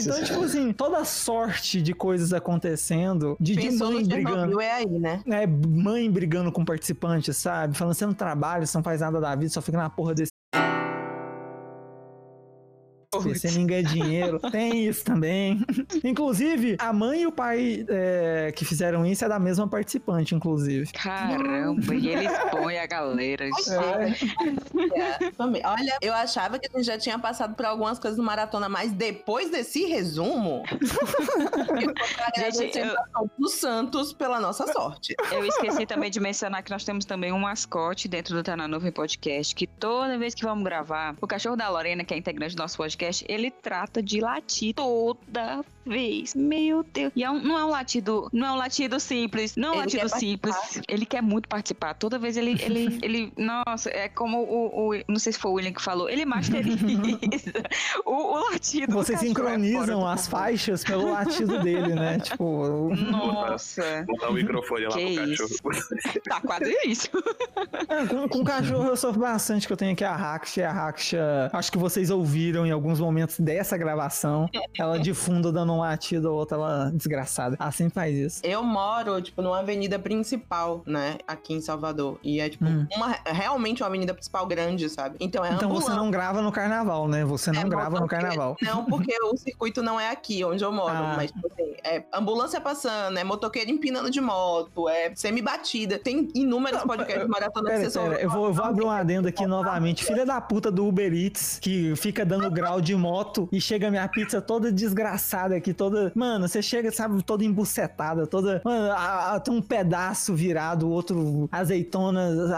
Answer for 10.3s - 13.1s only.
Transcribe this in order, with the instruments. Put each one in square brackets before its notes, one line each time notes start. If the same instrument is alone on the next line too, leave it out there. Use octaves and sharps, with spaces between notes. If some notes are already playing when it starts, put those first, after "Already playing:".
[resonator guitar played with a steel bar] C3 E3 D4 F#4